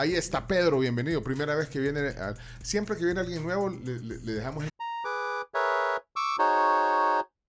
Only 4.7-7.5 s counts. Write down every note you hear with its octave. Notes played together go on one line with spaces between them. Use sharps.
A#5
G#4 B4 D6
G#4 A#4 B4 C#5 E5
C#6 D6 E6
D#4 F#4 G#4 C5 C#5